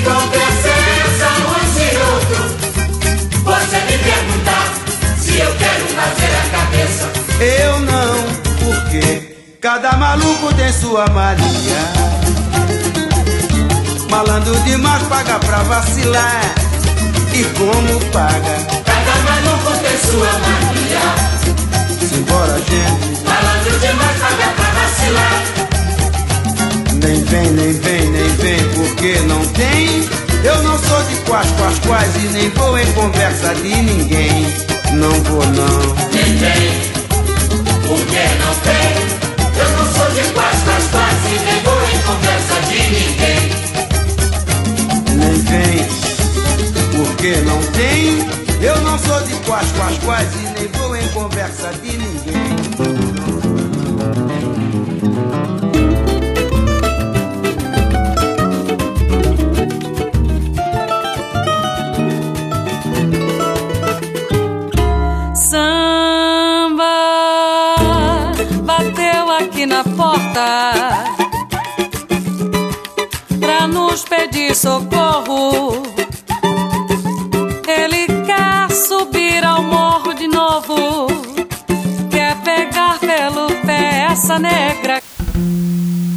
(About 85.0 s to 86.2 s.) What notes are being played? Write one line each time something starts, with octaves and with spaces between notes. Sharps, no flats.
F3
E3
F3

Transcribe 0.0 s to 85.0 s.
conversa é essa, uns e outros? Você me perguntar se eu quero fazer a cabeça. Eu não, porque cada maluco tem sua mania. Malandro demais paga pra vacilar. E como paga? Cada maluco tem sua mania. Simbora, gente. Malandro demais paga pra vacilar. Nem vem, nem vem, nem vem, porque não tem. Eu não sou de quais, quais, quais e nem vou em conversa de ninguém. Não vou não. Nem vem, porque não tem. Eu não sou de quais, quais, quais e nem vou em conversa de ninguém. Nem vem, porque não tem. Eu não sou de quais, quais, quais nem vou em conversa de ninguém. Samba bateu aqui na porta pra nos pedir socorro. Negra